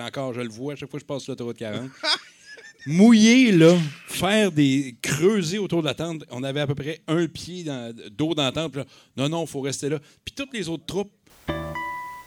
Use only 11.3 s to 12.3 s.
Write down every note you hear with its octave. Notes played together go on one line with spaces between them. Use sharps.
D#2 E4 D5
B5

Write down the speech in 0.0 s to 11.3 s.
Encore, je le vois, à chaque fois que je passe l'autoroute 40. Mouiller, là, faire des. creuser autour de la tente. On avait à peu près un pied d'eau dans la tente. Puis là, non, non, il faut rester là. Puis toutes les autres troupes,